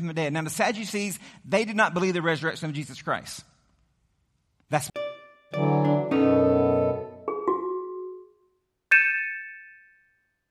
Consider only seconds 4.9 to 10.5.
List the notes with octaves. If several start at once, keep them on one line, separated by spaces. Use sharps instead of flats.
D5
D3 E3 F#3 D5
D4
F#2 B2 B3 C#4 D#4 A4
G#4
F#4
G6 A6 C#7 D#7 E7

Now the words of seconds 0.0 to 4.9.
from the dead. Now the Sadducees, they did not believe the resurrection of Jesus Christ. That's